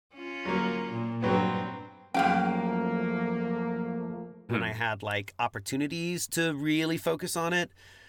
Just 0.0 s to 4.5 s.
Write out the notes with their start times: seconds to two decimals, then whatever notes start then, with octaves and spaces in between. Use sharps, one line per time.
0.14 C#4 F4
0.45 F#3 A#3
0.91 A#2
1.23 G2 F#3 B3 C4
2.14 F#2 F3 A3 A#3 C#4 G#4 F5 G5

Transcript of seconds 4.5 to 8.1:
when I had like opportunities to really focus on it.